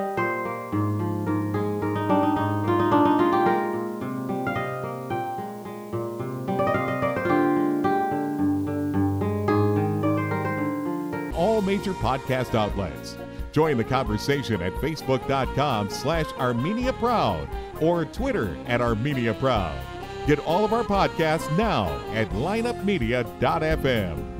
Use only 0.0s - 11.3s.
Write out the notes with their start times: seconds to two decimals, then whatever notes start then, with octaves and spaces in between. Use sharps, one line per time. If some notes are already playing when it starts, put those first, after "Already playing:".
Already playing: G3 D#5
0.17 A#2 C5
0.45 A#3
0.72 G#2
0.99 F3
1.27 G#2 A#4
1.54 G#3 G#4
1.82 G#2 A#4
1.95 D#4
2.09 G3 D4
2.23 D#4
2.36 G#2 D#4
2.64 A#3 F4
2.80 D#4
2.91 A#2 D4
3.05 D#4
3.19 G#3 F4
3.33 G4
3.46 G#3 A#4
3.73 A#2
4.01 C3
4.29 G3
4.47 F5
4.55 C3 D#5
4.83 A#3
5.10 A#2 G5
5.38 G#3
5.65 G#3
5.93 A#2
6.19 C3
6.48 G3
6.59 D5
6.67 D#5
6.74 C3 F5
6.88 D#5
7.02 A#3 D5
7.16 C5
7.25 D3 F4 G4
7.56 G#3
7.84 G#3 G4
8.11 D3
8.39 G2
8.67 D3
8.94 G2
9.21 G#3
9.48 G#2 G#4
9.76 D#3
10.03 G#2 D5
10.17 C5
10.31 G3 A#4
10.45 C5
10.58 D3
10.85 F3
11.13 D3 A#4